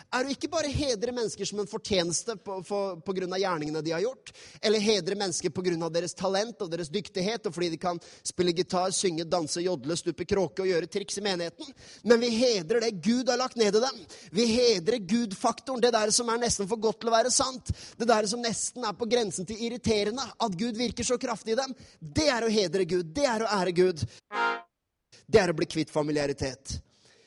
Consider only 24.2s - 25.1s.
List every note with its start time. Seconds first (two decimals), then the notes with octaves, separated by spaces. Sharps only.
24.32 G#3 C4 F4 A#4